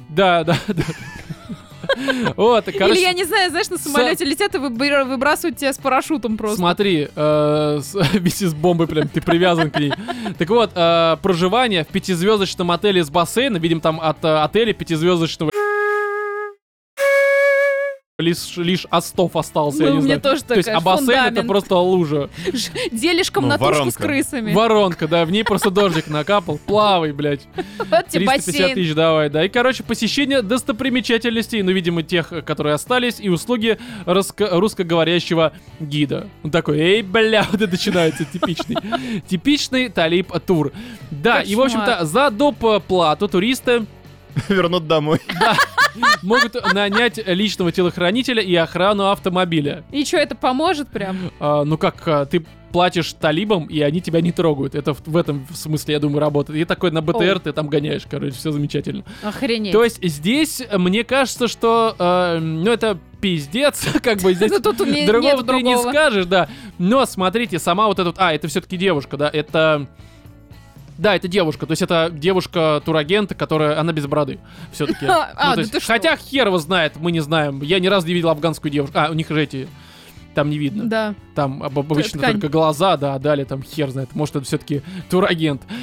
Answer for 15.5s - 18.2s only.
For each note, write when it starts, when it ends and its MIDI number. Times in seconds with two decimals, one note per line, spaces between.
15.54 16.46 68
16.99 17.88 73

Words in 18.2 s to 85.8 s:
лишь, лишь остов остался, я Ну, не у меня знаю. тоже То есть, а бассейн это просто лужа. Делишком Ну, на тушку с крысами. Воронка, да, в ней просто дождик накапал. Плавай, блядь. Вот тебе 350 бассейн. тысяч давай, да. И, короче, посещение достопримечательностей, ну, видимо, тех, которые остались, и услуги русско- русскоговорящего гида. Он такой, эй, бля, вот это начинается типичный. Типичный Талиб-тур. Да, и, в общем-то, за доп. плату туристы Вернут домой. могут нанять личного телохранителя и охрану автомобиля. И что, это поможет прям? А, ну как, а, ты платишь талибам, и они тебя не трогают. Это в, в этом смысле, я думаю, работает. И такой на БТР О. ты там гоняешь, короче, все замечательно. Охренеть. То есть здесь, мне кажется, что, э, ну, это пиздец, как бы здесь Ну, тут другого ты не скажешь, да. Но смотрите, сама вот эта. А, это все-таки девушка, да, это... Да, это девушка, то есть это девушка турагента, которая, она без бороды, все-таки. А, да ты что? хотя хер его знает, мы не знаем. Я ни разу не видел афганскую девушку. А, у них же эти, там не видно. Да. Там об- обычно Ткань. только глаза, да, далее там хер знает. Может, это все-таки турагент.